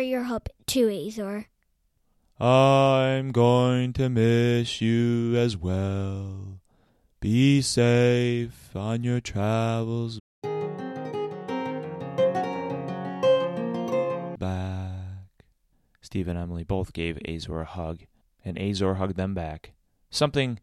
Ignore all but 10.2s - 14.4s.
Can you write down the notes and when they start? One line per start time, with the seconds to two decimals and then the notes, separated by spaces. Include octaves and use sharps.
10.44 D#3 G#4
10.61 F#3
10.78 C4
10.96 D#3
11.05 A#4
11.13 D#3 G#4
11.31 F#3
11.48 C4 A#4
11.65 D#3
11.83 F2
12.00 C#3
12.18 F#3 C5
12.35 C#4 F#4
12.43 A#4
12.53 F2
12.70 C#3
12.88 F#3
13.05 C#4
13.23 C#3 C5
13.40 F3
13.57 A#3
13.74 F4
13.88 C#5
13.92 C#3 C5
14.10 F3